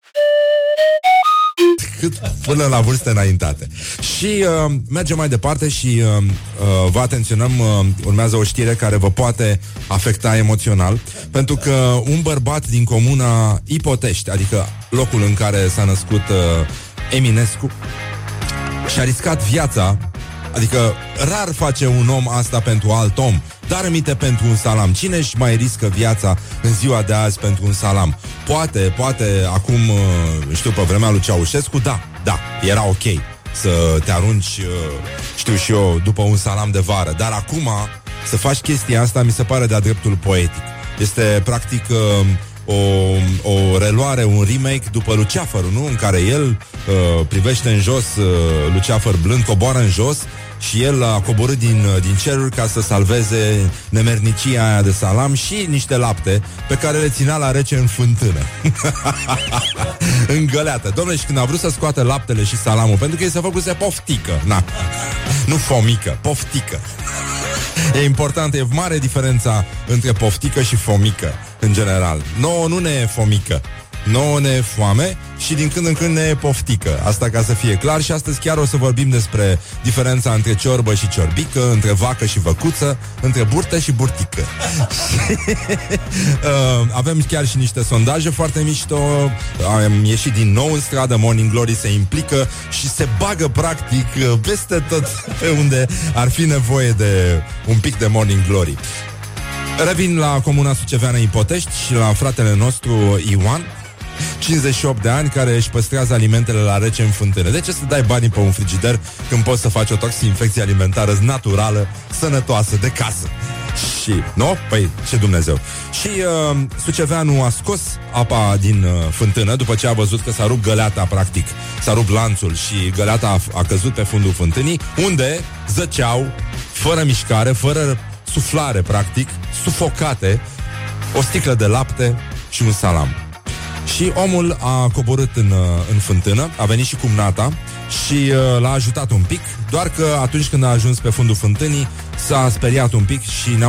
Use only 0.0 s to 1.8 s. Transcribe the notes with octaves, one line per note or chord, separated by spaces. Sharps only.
D5
D#5
F#5
D#6
F4